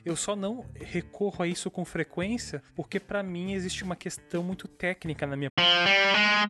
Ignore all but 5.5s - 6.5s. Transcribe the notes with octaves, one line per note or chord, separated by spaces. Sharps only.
F3
G3
G#3